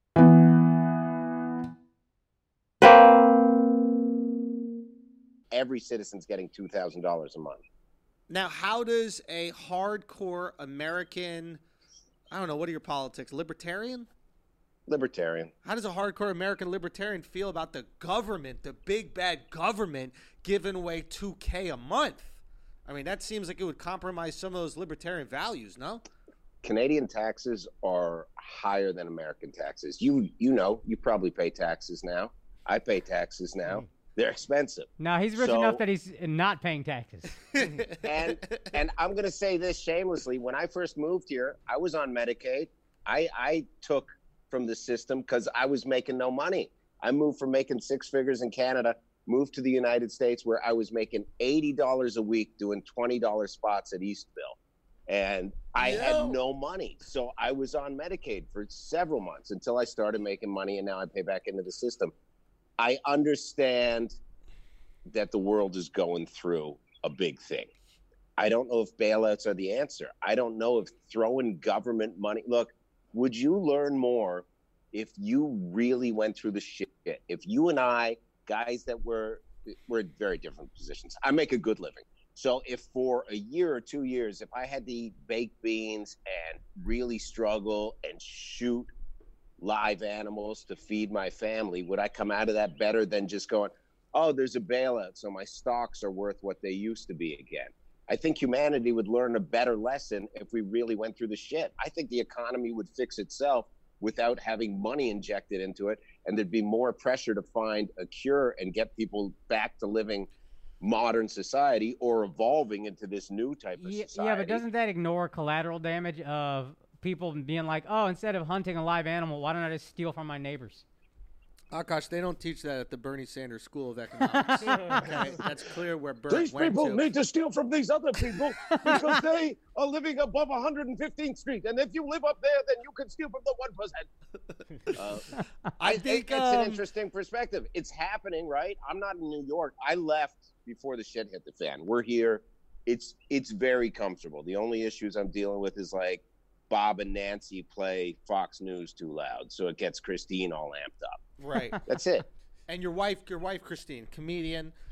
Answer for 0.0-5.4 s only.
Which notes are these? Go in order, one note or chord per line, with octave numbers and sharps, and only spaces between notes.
E3 B3
A#3 C4 B4